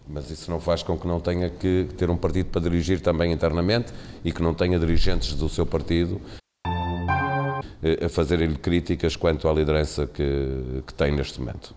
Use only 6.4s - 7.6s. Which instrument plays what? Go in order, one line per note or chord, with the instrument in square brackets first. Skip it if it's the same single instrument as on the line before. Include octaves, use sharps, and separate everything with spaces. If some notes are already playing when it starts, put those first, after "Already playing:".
[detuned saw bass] F2 [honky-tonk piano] A5
[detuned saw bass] C#3 [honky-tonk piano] G5 C6 G6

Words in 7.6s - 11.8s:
eh, a fazerem-lhe críticas quanto à liderança que, que tem neste momento.